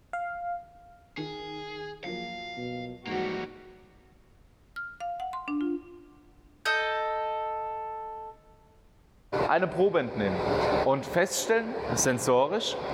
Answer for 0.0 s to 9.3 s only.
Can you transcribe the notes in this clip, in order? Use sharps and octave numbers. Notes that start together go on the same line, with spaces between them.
F5
D#3 G#4
F3 F#3 A#3 F5
B2
G#2 E3 F3 G3 A#3 F#4
F6
F5
F#5
C6
D4
F4
A4 D#5 G6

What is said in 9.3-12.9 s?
eine Probe entnehmen und feststellen, sensorisch,